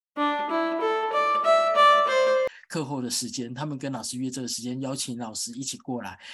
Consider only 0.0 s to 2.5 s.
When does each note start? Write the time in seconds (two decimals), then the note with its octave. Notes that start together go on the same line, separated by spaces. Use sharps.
0.17 D4
0.49 E4
0.81 A4
1.13 D5
1.45 E5
1.76 D5
2.07 C5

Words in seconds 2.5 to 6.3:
课后的时间。他们跟老师约这个时间，邀请老师一起过来，